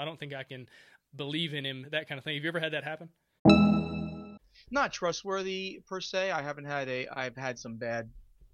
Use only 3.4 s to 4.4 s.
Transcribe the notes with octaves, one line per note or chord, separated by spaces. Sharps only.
E2 G#3 E6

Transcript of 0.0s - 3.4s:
I don't think I can believe in him. That kind of thing. Have you ever had that happen?